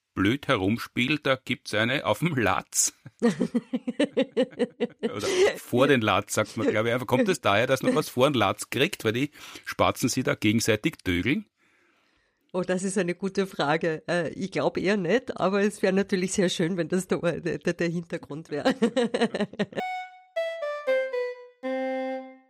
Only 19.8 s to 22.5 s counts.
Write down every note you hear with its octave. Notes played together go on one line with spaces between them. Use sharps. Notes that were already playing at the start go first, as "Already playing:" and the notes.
Already playing: F#5
E5
D5
C5
B4
C4